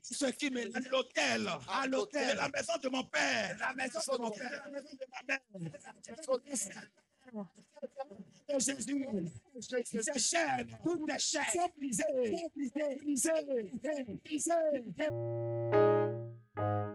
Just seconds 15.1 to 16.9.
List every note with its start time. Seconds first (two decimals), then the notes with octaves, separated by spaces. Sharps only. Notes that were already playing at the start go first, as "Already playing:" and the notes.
Already playing: A#2
15.72 G#3 D#4 G#4
16.57 G#2 G#3 D#4 G#4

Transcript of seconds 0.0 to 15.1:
Ce qui me lie à l'hôtel. À l'hôtel. La maison de mon père. la maison de mon père. La maison de ma mère. Jésus, disait cher, toute la chair, disait, disait, disait, disait,